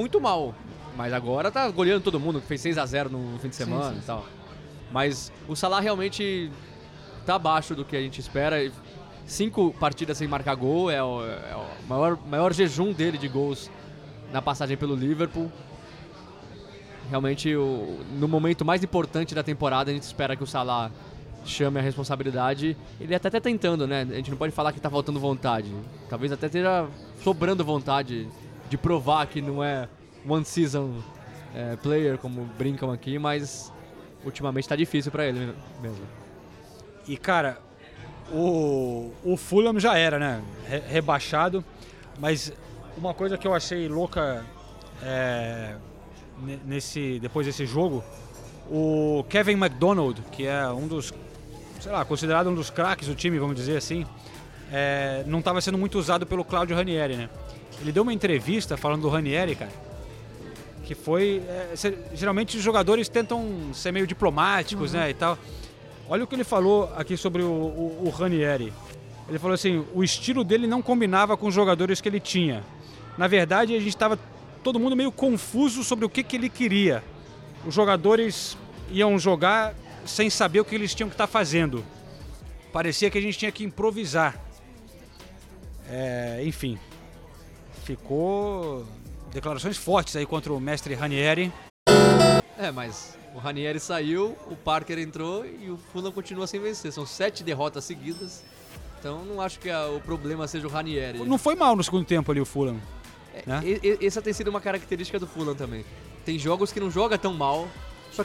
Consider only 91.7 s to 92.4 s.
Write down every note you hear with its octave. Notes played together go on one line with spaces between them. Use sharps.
C#2 B2 F#3 D4
E4